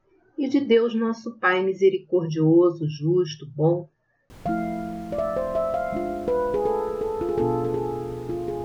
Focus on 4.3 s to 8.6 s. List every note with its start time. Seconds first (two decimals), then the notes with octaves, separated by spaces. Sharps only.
4.46 F3 A3 E4 F5
5.12 D5
5.18 E5
5.36 C5
5.55 E5
5.74 F5
5.92 G#3 D4 F4
6.28 B4
6.54 G#4
6.65 A4
7.01 A4
7.21 F4
7.29 G#4
7.38 B2 B3 D4 F4 A4
7.65 A4
7.74 G#4
8.29 F4
8.48 G#4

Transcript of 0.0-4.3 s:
e de Deus, nosso Pai misericordioso, justo, bom,